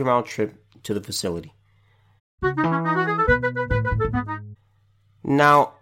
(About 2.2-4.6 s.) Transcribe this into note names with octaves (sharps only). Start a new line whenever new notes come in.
C#3 F#4
D#4
E3
C#4
D#4
F#4
G#4
A4
B2 B4
B4
B4
A2 B4
B4
A2
A4
A2
G#2 B3
D#4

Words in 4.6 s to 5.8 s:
Now,